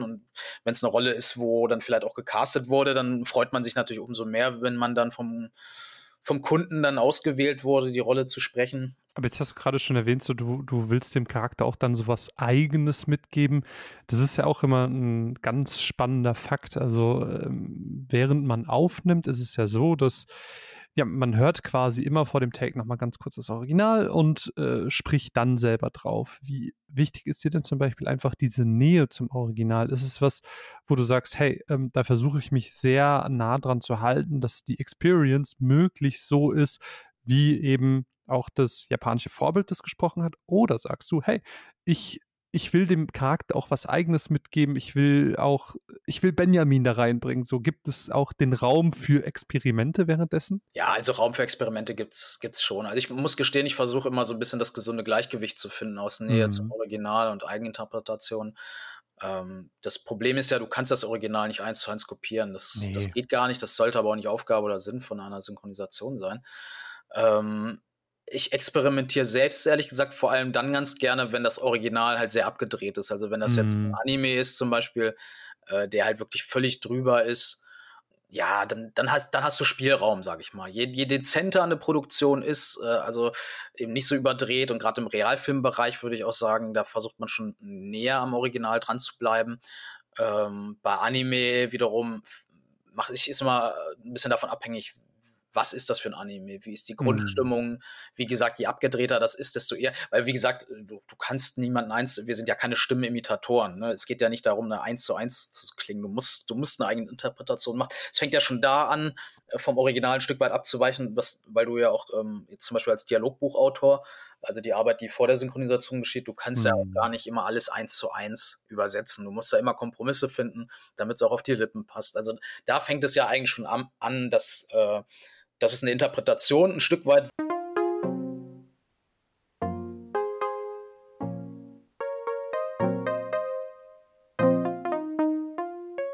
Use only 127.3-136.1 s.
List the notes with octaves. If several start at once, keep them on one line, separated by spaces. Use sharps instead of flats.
D#4
F4
F4 G#4
C3 F#3 C4
F#2 F3 A#3 F4
G#4 C5
G#4 C5
A#2 F3 A#3 C#4
A#4 C#5
A#4 C#5
C5 D#5
A#2 F#3 C4 A#4 C#5
C5 D#5
C5 D#5
A#2 F3 C4 C5 D#5
F4
F4
D#4
D#4
F4
C#5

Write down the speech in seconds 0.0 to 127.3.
Und wenn es eine Rolle ist, wo dann vielleicht auch gecastet wurde, dann freut man sich natürlich umso mehr, wenn man dann vom vom Kunden dann ausgewählt wurde, die Rolle zu sprechen. Aber jetzt hast du gerade schon erwähnt, so du, du willst dem Charakter auch dann so was Eigenes mitgeben. Das ist ja auch immer ein ganz spannender Fakt. Also ähm, während man aufnimmt, ist es ja so, dass ja, man hört quasi immer vor dem Take nochmal ganz kurz das Original und äh, spricht dann selber drauf. Wie wichtig ist dir denn zum Beispiel einfach diese Nähe zum Original? Ist es was, wo du sagst, hey, ähm, da versuche ich mich sehr nah dran zu halten, dass die Experience möglichst so ist, wie eben auch das japanische Vorbild das gesprochen hat? Oder sagst du, hey, ich ich will dem Charakter auch was Eigenes mitgeben. Ich will auch, ich will Benjamin da reinbringen. So gibt es auch den Raum für Experimente währenddessen? Ja, also Raum für Experimente gibt's gibt's schon. Also ich muss gestehen, ich versuche immer so ein bisschen das gesunde Gleichgewicht zu finden aus Nähe mhm. zum Original und Eigeninterpretation. Ähm, das Problem ist ja, du kannst das Original nicht eins zu eins kopieren. Das, nee. das geht gar nicht. Das sollte aber auch nicht Aufgabe oder Sinn von einer Synchronisation sein. Ähm, ich experimentiere selbst ehrlich gesagt vor allem dann ganz gerne, wenn das Original halt sehr abgedreht ist. Also wenn das mm. jetzt ein mhm. Anime ist zum Beispiel, äh, der halt wirklich völlig drüber ist, ja, dann, dann, hast, dann hast du Spielraum, sag ich mal. Je, je dezenter eine Produktion ist, äh, also eben nicht so überdreht und gerade im Realfilmbereich würde ich auch sagen, da versucht man schon näher am Original dran zu bleiben. Ähm, bei Anime wiederum mache ich ist immer ein bisschen davon abhängig, was ist das für ein Anime? Wie ist die Grundstimmung? Mhm. Wie gesagt, je abgedrehter das ist, desto eher, weil wie gesagt, du, du kannst niemanden eins, wir sind ja keine Stimmenimitatoren. Ne? Es geht ja nicht darum, eine eins zu eins zu klingen. Du musst, du musst eine eigene Interpretation machen. Es fängt ja schon da an, äh, vom Original ein Stück weit abzuweichen, was, weil du ja auch ähm, jetzt zum Beispiel als Dialogbuchautor, also die Arbeit, die vor der Synchronisation geschieht, du kannst mhm. ja auch mhm. gar nicht immer alles eins zu eins übersetzen. Du musst da immer Kompromisse finden, damit es auch auf die Lippen passt. Also da fängt es ja eigentlich schon an, an dass äh, dass es eine Interpretation ein Stück weit